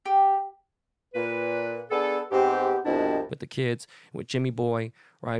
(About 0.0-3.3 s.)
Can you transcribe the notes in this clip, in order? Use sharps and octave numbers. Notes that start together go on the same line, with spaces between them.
G4
A#2 B4
B3 D4 G#4 A4
G#2 B3 C4 G4
C2 F2 B2 D4 E4 D#5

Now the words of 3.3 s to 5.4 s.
with the kids, with Jimmy Boy, right?